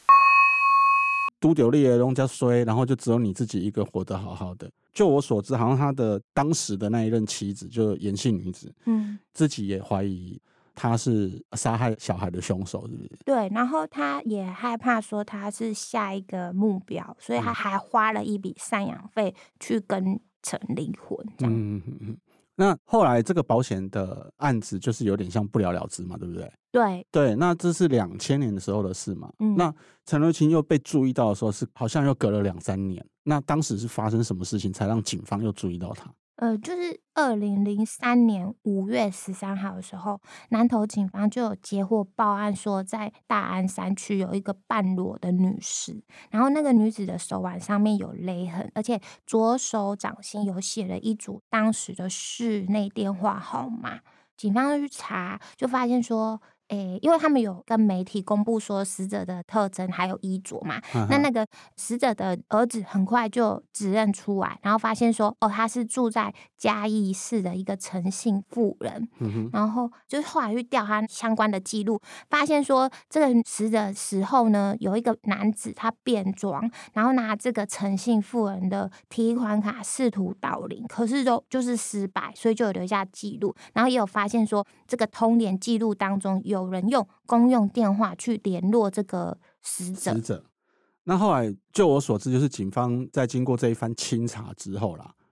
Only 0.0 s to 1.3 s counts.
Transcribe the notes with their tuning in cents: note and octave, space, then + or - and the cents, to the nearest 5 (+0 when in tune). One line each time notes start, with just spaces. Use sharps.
C#6 -20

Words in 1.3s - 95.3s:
都丢立的东家衰，然后就只有你自己一个活得好好的。就我所知，好像他的当时的那一任妻子，就颜姓女子，嗯，自己也怀疑他是杀害小孩的凶手，是不是？对，然后他也害怕说他是下一个目标，所以他还花了一笔赡养费去跟陈离婚，这样。嗯嗯嗯。那后来这个保险的案子就是有点像不了了之嘛，对不对？对对，那这是两千年的时候的事嘛。嗯，那陈瑞清又被注意到的时候是好像又隔了两三年。那当时是发生什么事情才让警方又注意到他？呃，就是二零零三年五月十三号的时候，南投警方就有接获报案，说在大安山区有一个半裸的女尸，然后那个女子的手腕上面有勒痕，而且左手掌心有写了一组当时的室内电话号码。警方去查，就发现说。诶，因为他们有跟媒体公布说死者的特征还有衣着嘛，嗯、那那个死者的儿子很快就指认出来，然后发现说，哦，他是住在嘉义市的一个陈姓妇人，嗯、然后就是后来去调他相关的记录，发现说这个死者时候呢，有一个男子他变装，然后拿这个陈姓妇人的提款卡试图盗领，可是都就是失败，所以就有留下记录，然后也有发现说这个通联记录当中有。有人用公用电话去联络这个死者。死者，那后来就我所知，就是警方在经过这一番清查之后啦，